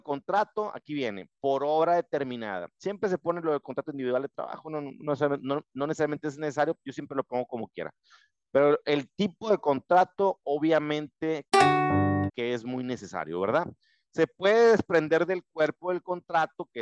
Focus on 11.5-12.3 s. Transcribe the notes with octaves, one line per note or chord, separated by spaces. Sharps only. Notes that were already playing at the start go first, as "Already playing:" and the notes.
G4
D3 F#4
G2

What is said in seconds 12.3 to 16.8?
que es muy necesario, ¿verdad? Se puede desprender del cuerpo del contrato, que